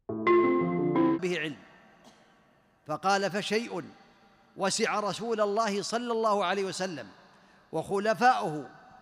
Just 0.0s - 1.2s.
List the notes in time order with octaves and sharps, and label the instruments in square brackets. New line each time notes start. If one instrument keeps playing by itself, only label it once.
[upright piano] A2
[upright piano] A3 [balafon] F4
[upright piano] C4
F3
D3
[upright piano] C4 [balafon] E4